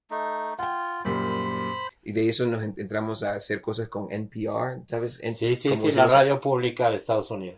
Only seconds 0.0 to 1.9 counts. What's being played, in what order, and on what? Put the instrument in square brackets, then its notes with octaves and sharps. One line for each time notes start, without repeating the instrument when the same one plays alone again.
[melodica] A3 D#4
[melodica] F4 [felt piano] F#5 G5
[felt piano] F#2 A#2 G3 [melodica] C5 B5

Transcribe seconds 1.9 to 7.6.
Y de eso nos entramos a hacer cosas con NPR, ¿sabes? sí, sí, sí, la radio pública de Estados Unidos.